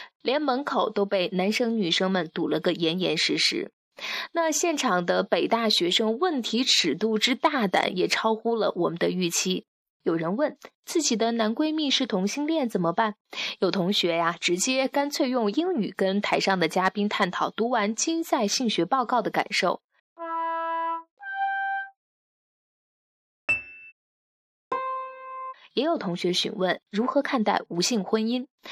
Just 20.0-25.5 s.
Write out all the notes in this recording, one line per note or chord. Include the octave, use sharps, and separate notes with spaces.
E4
G5
E7
C5